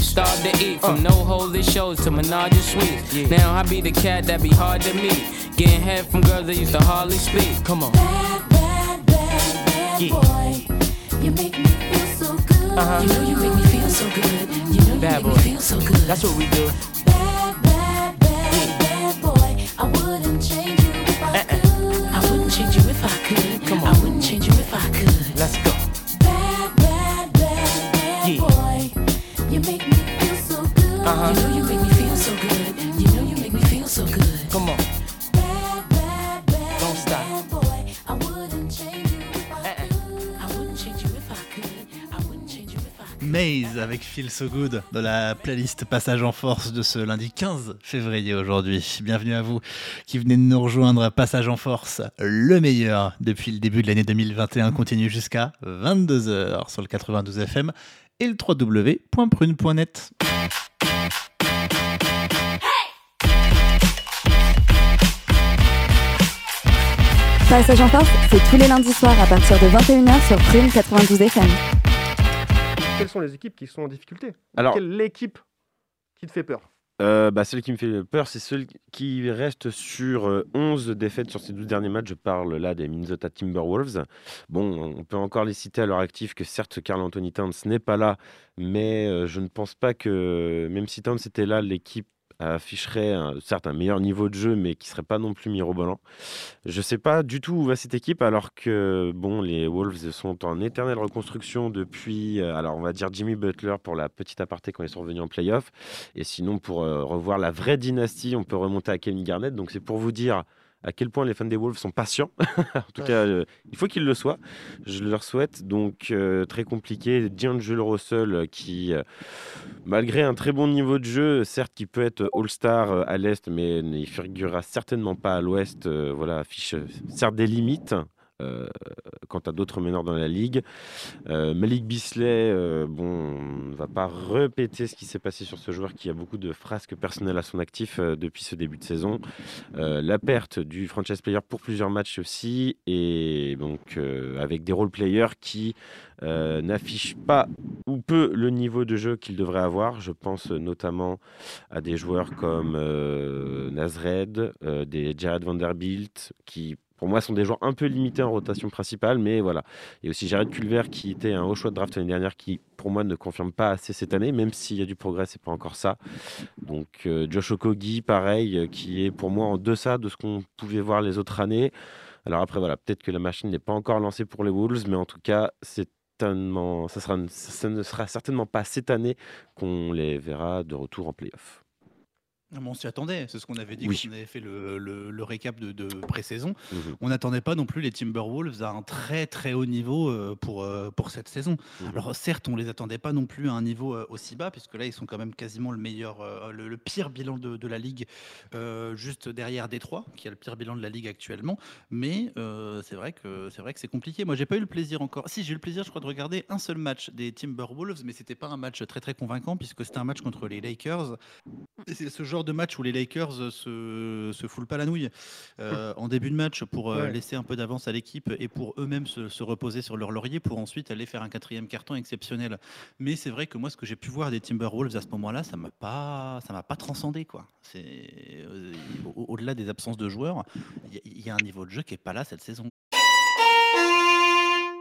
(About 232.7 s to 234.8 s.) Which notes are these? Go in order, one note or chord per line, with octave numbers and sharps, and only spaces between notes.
B5
A#4
F4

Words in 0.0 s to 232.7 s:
started to eat. From no holy shows to menage a suite. Now I be the cat that be hard to meet. Getting head from girls that used to hardly speak. Come on. Bad, bad, bad, bad Yeah. boy. You make me feel so good. Uh-huh. You know you make me feel so good. You know you Bad make boy. me feel so good. That's what we do. Bad, bad, bad, bad boy. I wouldn't change you if I could. I wouldn't change you if I could. Come I wouldn't change you if I could. Let's go. Feel So Good dans la playlist Passage en Force de ce lundi 15 février aujourd'hui. Bienvenue à vous qui venez de nous rejoindre. Passage en Force, le meilleur depuis le début de l'année 2021, continue jusqu'à 22h sur le 92 FM et le www.prune.net. Passage en force, c'est tous les lundis soirs à partir de 21h sur Prune 92 FM. Quelles sont les équipes qui sont en difficulté Alors- Quelle est l'équipe qui te fait peur Euh, bah, celle qui me fait peur, c'est celle qui reste sur euh, 11 défaites sur ces 12 derniers matchs. Je parle là des Minnesota Timberwolves. Bon, on peut encore les citer à leur actif que certes, Carl Anthony Towns n'est pas là, mais euh, je ne pense pas que, même si Towns était là, l'équipe afficherait certes un meilleur niveau de jeu, mais qui serait pas non plus mirobolant. Je sais pas du tout où va cette équipe, alors que bon, les Wolves sont en éternelle reconstruction depuis, euh, alors on va dire Jimmy Butler pour la petite aparté quand ils sont revenus en playoff, et sinon pour euh, revoir la vraie dynastie, on peut remonter à Kevin Garnett. Donc c'est pour vous dire à quel point les fans des Wolves sont patients. en tout cas, euh, il faut qu'ils le soient. Je leur souhaite. Donc, euh, très compliqué. D'Angelo Russell, euh, qui, euh, malgré un très bon niveau de jeu, certes, qui peut être All-Star à l'Est, mais il figurera certainement pas à l'Ouest, voilà, affiche certes des limites. Euh, quant à d'autres meneurs dans la ligue. Euh, Malik Bisley, euh, bon, on ne va pas répéter ce qui s'est passé sur ce joueur qui a beaucoup de frasques personnelles à son actif depuis ce début de saison. La perte du franchise player pour plusieurs matchs aussi, et donc avec des role players qui n'affichent pas ou peu le niveau de jeu qu'ils devraient avoir. Je pense notamment à des joueurs comme Nazred, des Jared Vanderbilt, qui pour moi sont des joueurs un peu limités en rotation principale, mais voilà. Et aussi Jared Culver qui était un haut choix de draft l'année dernière, qui pour moi ne confirme pas assez cette année, même s'il y a du progrès, c'est pas encore ça. Donc euh, Josh Okogie, pareil, euh, qui est pour moi en deçà de ce qu'on pouvait voir les autres années. Alors après voilà, peut-être que la machine n'est pas encore lancée pour les Wolves, mais en tout cas c'est ça ne sera certainement pas cette année qu'on les verra de retour en playoff. Ah, on s'y attendait, c'est ce qu'on avait dit Oui. quand on avait fait le, le- le récap de, de pré-saison. Mhm. On n'attendait pas non plus les Timberwolves à un très très haut niveau euh, pour, euh, pour cette saison. Mhm. Alors certes, on les attendait pas non plus à un niveau euh, aussi bas, puisque là ils sont quand même quasiment le meilleur, le, le pire bilan de, de la ligue, euh, juste derrière Détroit, qui a le pire bilan de la ligue actuellement. Mais euh, c'est vrai que c'est compliqué. Moi, j'ai pas eu le plaisir encore. Si j'ai eu le plaisir, je crois, de regarder un seul match des Timberwolves, mais c'était pas un match très très convaincant, puisque c'était un match contre les Lakers. C'est ce genre de match où les Lakers se, se foulent pas la nouille euh, en début de match pour euh, Ouais. laisser un peu d'avance à l'équipe et pour eux-mêmes se, se reposer sur leur laurier pour ensuite aller faire un quatrième carton exceptionnel. Mais c'est vrai que moi, ce que j'ai pu voir des Timberwolves à ce moment-là, ça m'a pas, ça m'a pas transcendé quoi. C'est euh, au- au-delà des absences de joueurs, il y a- il y, a un niveau de jeu qui est pas là cette saison